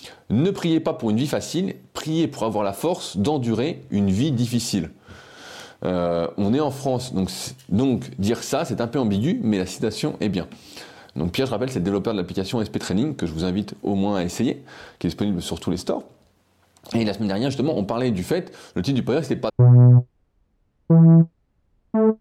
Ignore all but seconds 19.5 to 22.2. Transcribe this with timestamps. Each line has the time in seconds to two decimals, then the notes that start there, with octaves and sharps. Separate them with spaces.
19.59 B2
20.90 E3
21.94 A3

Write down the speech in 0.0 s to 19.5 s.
Ne priez pas pour une vie facile, priez pour avoir la force d'endurer une vie difficile. Euh, on est en France, donc, donc dire ça, c'est un peu ambigu, mais la citation est bien. Donc Pierre, je rappelle, c'est le développeur de l'application SP Training, que je vous invite au moins à essayer, qui est disponible sur tous les stores. Et la semaine dernière, justement, on parlait du fait, le titre du podcast, c'était pas